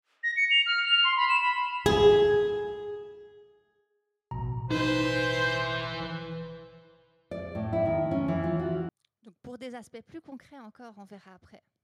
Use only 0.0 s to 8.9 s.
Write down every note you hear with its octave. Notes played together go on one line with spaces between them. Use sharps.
A#6
C#7
F7
F6
F7
C6
B5
E7
B5
G#4
A1 B2 A#5
E3 D#4 B4 C5
D5
A2
E4
D#3
C#4
E3
F4
F#4